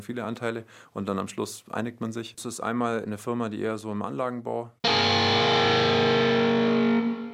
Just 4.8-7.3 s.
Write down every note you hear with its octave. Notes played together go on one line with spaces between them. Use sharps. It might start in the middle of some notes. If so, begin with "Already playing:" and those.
A#3 G#4